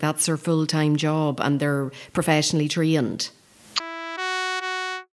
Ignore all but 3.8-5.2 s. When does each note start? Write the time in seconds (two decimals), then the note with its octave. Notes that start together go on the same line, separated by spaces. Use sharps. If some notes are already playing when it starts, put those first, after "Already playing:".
Already playing: E4
4.17 F#4
4.61 F#4